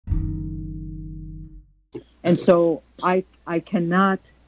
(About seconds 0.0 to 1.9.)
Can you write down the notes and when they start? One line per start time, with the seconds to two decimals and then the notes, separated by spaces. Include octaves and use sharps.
0.07 F#1 D#3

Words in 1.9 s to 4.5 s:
And so I, I cannot,